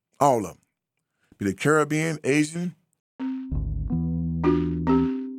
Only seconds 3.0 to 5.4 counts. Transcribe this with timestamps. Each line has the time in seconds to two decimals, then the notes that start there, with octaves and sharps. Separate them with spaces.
3.20 C4
3.52 G#1 D2
3.90 D#2 E3 B3
4.44 D4 F4 F#4
4.87 C4 G4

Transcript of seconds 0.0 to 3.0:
All of them. be they Caribbean, Asian,